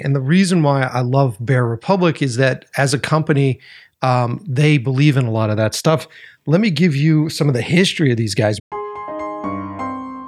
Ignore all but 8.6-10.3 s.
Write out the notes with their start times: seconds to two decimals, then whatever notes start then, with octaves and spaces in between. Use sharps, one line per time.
8.72 G#4 C6
8.95 C6
9.08 D#4
9.19 C6
9.44 G2 C#6
9.79 C4 C6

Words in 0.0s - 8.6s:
And the reason why I love Bear Republic is that as a company, um, they believe in a lot of that stuff. Let me give you some of the history of these guys.